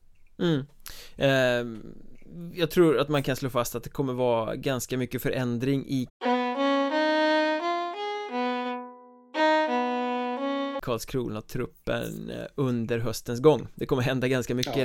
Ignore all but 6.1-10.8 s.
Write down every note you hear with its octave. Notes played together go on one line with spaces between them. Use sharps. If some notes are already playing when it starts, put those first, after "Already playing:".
B3
C#4
D#4
F4
G#4
B3
D#4
B3
C#4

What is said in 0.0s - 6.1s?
Mm. Eh, jag tror att man kan slå fast att det kommer vara ganska mycket förändring i